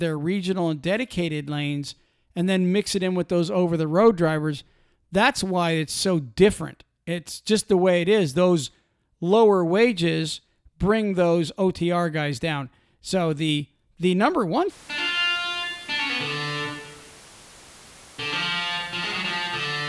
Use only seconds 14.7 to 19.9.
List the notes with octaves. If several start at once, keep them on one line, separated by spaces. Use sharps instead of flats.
D4
F4
D4
C#4
B3
D3
D3
F3
F3
G#3
F#3
F3
D3